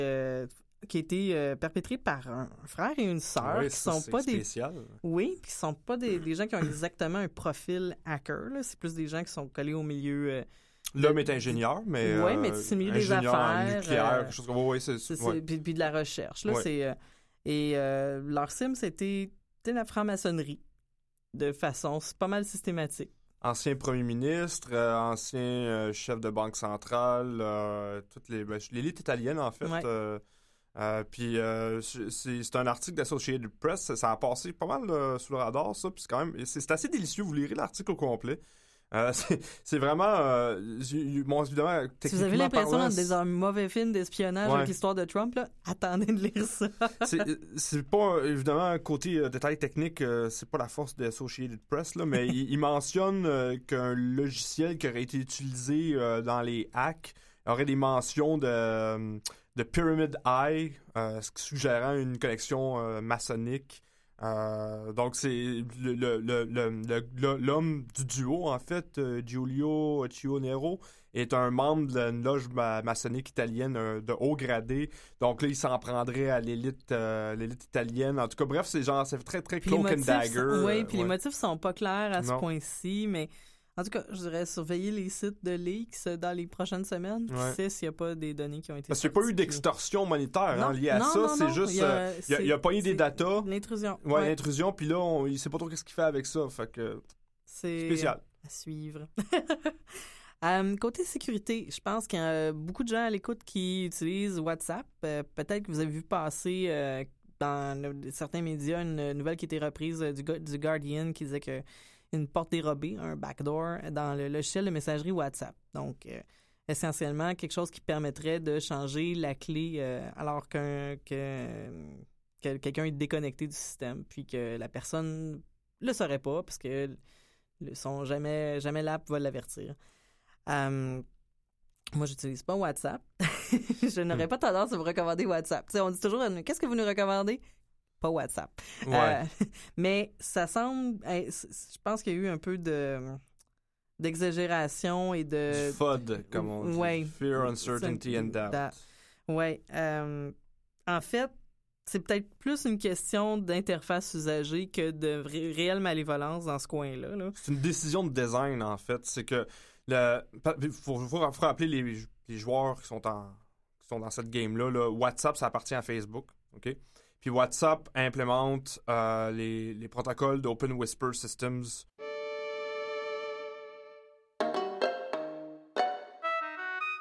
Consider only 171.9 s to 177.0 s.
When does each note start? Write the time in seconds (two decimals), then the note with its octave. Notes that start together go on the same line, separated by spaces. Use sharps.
172.00 A4 D5
174.40 D#3 A#3
174.54 G3 F#4
174.82 C5 E5 F5
175.13 D#3
175.76 B4 D5 F#5
176.24 E5
176.42 D#4
176.57 F#4
176.81 D#6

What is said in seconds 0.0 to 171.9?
a été euh, perpétré par un frère et une sœur Ouais, qui sont pas des spécial. oui, puis qui sont pas des, des gens qui ont exactement un profil hacker. C'est plus des gens qui sont collés au milieu. euh, L'homme est ingénieur, mais. Euh, mais c'est le milieu des affaires, nucléaire, euh, quelque chose comme. Ouais, c'est. ouais. puis, puis de la recherche. Là, Ouais. c'est euh, et euh, leur sim c'était la franc-maçonnerie de façon pas mal systématique. Ancien premier ministre, euh, ancien euh, chef de banque centrale, euh, toutes les. ben, L'élite italienne, en fait. Ouais. euh, euh, puis euh, c'est un article d'Associated Press, ça, ça a passé pas mal euh, sous le radar, ça, puis c'est quand même, c'est assez délicieux, vous lirez l'article au complet. Euh, c'est vraiment, euh, bon, évidemment, Si vous avez l'impression d'être dans un mauvais film d'espionnage Ouais. avec l'histoire de Trump, là, attendez de lire ça. c'est pas évidemment un côté euh, détail technique euh, c'est pas la force de Associated Press là mais il, il mentionne euh, qu'un logiciel qui aurait été utilisé euh, dans les hacks aurait des mentions de de Pyramid Eye euh, ce qui suggérant une connexion euh, maçonnique Euh, donc c'est le le- le- le- l'homme du duo en fait euh, Giulio Cionero est un membre d'une loge ma- maçonnique italienne euh, de haut gradé donc là, il s'en prendrait à l'élite euh, l'élite italienne. En tout cas, bref, c'est genre, c'est très, très cloak and dagger. oui, puis les motifs sont pas clairs à ce point-ci, mais en tout cas, je dirais surveiller les sites de leaks dans les prochaines semaines. Qui Ouais. sait s'il n'y a pas des données qui ont été Parce qu'il n'y a pas eu d'extorsion monétaire hein, Non, liée à non, ça. C'est juste, il y a- euh, il a, il a c'est- pogné des datas. L'intrusion. Ouais, Ouais, l'intrusion, puis là, on, il sait pas trop qu'est-ce qu'il fait avec ça. Fait que, c'est spécial. à suivre. Euh, côté sécurité, je pense qu'il y a beaucoup de gens à l'écoute qui utilisent WhatsApp. Euh, Peut-être que vous avez vu passer euh, dans certains médias une nouvelle qui était reprise euh, du, du Guardian qui disait que une porte dérobée, un backdoor dans le logiciel de messagerie WhatsApp. Donc, euh, essentiellement, quelque chose qui permettrait de changer la clé euh, alors qu'un que, que quelqu'un est déconnecté du système, puis que la personne le saurait pas, parce que son jamais, jamais l'app va l'avertir. Euh, moi, j'utilise pas WhatsApp. je n'aurais pas tendance à vous recommander WhatsApp. On dit toujours, qu'est-ce que vous nous recommandez? Pas WhatsApp. Ouais. Euh, mais ça semble, je pense qu'il y a eu un peu de d'exagération et de du FUD, comme on dit. ouais. Fear, uncertainty and doubt. Ouais. euh, en fait, c'est peut-être plus une question d'interface usagée que de réelle malévolence dans ce coin-là. -là, c'est une décision de design, en fait. C'est que le faut, faut, faut rappeler les, les, joueurs qui sont en qui sont dans cette game-là. Là. WhatsApp, ça appartient à Facebook. OK? Puis WhatsApp implémente euh, les, les protocoles d'Open Whisper Systems